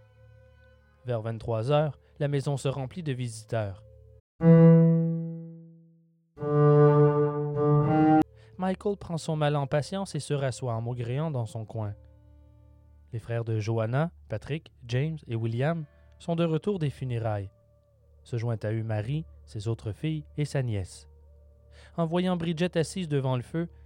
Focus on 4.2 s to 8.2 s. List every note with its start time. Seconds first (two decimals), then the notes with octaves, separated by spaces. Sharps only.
4.42 E3
6.41 D3
7.55 D3
7.84 D#3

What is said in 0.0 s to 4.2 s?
Vers 23 heures, la maison se remplit de visiteurs.